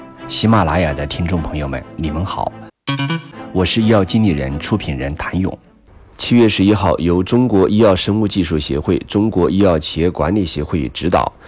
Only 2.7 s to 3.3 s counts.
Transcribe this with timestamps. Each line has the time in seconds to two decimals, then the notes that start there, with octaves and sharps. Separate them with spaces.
2.89 C#3
2.99 C#3
3.10 E3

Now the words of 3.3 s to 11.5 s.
我是医药经理人、出品人谭勇。七月十一号，由中国医药生物技术协会、中国医药企业管理协会指导，